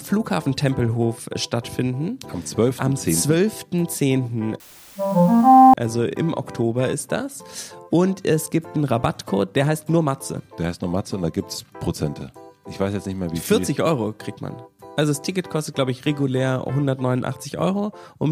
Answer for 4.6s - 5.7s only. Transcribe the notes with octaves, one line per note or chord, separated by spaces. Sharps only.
G3
F3
A#3
C4